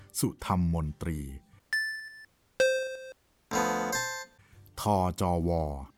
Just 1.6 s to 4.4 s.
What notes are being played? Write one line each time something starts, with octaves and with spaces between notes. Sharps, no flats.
A6
C5
D2 F3 B3
C5 A5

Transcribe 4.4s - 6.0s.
ทอจอวอ